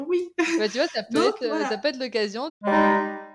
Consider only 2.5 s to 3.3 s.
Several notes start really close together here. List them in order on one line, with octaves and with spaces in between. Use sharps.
G#3 G3 D#4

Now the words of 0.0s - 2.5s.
Oui. Bah, tu vois, ça peut être, euh, ça peut être l'occasion.